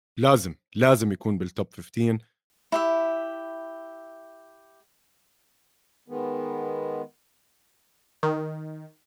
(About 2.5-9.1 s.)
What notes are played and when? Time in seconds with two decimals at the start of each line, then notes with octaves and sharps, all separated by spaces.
2.72 E4 G4 E5
6.08 D#3 G#3 B3
8.23 D#3